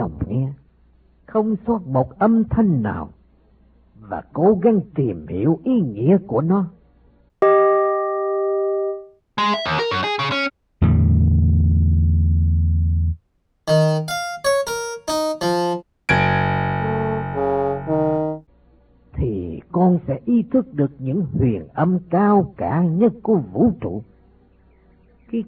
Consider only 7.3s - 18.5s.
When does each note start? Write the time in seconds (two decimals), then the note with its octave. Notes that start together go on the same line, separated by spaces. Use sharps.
7.42 G4 D#5
9.38 G#3
9.54 E5
9.66 D#2
9.79 A#4
9.91 F#2
10.04 G#4
10.19 C#3
10.32 C#4
10.82 E2 A2 D3 G3
13.68 D#3
14.08 F5
14.45 C#5
14.67 A#4
15.08 D#4
15.41 F3
16.09 F#1 G#6 D7
16.81 A3
17.35 C#3
17.88 D#3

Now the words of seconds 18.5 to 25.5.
thì con sẽ ý thức được những huyền âm cao cả nhất của vũ trụ. Khi